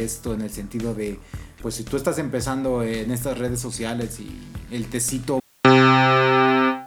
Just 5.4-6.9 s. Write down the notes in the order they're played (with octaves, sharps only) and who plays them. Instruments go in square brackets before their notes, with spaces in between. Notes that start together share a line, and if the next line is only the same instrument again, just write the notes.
[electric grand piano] C3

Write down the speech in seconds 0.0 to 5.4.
esto en el sentido de, pues si tú estás empezando en estas redes sociales y el tecito